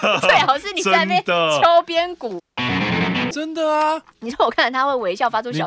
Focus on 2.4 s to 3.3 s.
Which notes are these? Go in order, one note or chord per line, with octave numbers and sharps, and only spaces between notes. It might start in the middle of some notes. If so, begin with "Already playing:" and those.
B2
F#2
G#2
F2
F#2
B2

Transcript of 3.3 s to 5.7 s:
真的啊！你说我看着他会微笑，发出小星星。